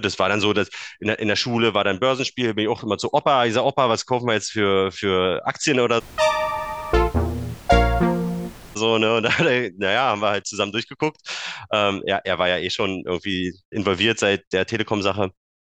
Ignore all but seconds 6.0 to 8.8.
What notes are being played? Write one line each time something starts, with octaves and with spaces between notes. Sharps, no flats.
D#5 A5 A#5 D6
A#1 F4 A4
E2 A#2
A#1 A#4 C#5 F5
F3 A#3